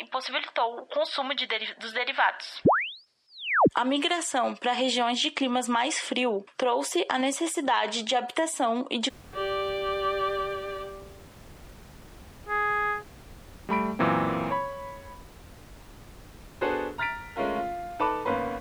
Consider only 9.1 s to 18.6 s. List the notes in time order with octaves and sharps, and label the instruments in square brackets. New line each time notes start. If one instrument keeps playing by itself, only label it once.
[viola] G4 D5
[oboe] G#4
[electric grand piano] G3 A3 B5 D7
F#2 A#2 E3 F#3 A#3 C4
C#5 B5
[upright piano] B3 D4 F#4 G#4 A4 C5
A#5 F6 A6 B6 D7
G#3 A3 C#4 F4 A#4
F4
D#4 A4 B4 A5 B5 D6
G#1 A#3 B3 C#4 B4 C6